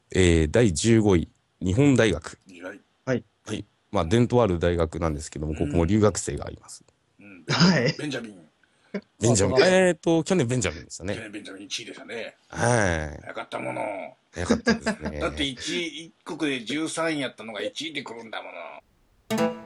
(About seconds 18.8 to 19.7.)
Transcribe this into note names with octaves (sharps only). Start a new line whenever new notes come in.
A3
E3 G3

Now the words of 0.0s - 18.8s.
えー、第15位、日本大学。い。はい。はい。まあ、伝統ある大学なんですけども、ここも留学生があります。うん。はいベンジャミン。ベンジャミン。えーと、去年ベンジャミンでした去ね。年ベンジャミン1位でしたね。はい。早かったもの。早かったですね。だって1位、一国で13位やったのが1位で来るんだも